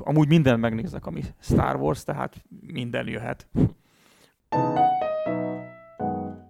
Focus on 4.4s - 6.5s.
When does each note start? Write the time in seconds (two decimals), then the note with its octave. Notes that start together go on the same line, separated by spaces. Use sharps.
4.52 C#3 E3 B3 D#4 A5
4.76 F#5
5.01 D#5
5.26 B2 F#3 B3 D#4 E5
6.00 F#2 D#3 G#3 B3 F#5